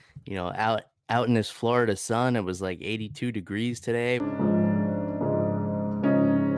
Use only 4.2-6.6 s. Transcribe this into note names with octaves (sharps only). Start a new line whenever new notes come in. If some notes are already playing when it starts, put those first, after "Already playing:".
Already playing: G#2 G#3 C#4 D4
G#2 F3 G#3
G#2 F3 G#3
G#2 F3 G#3 C#4 D#4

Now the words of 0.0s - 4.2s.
you know, out out in this Florida sun. It was like 82 degrees today.